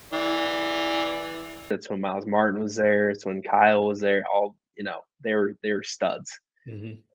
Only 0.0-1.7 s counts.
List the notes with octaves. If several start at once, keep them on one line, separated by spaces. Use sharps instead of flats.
E3 D5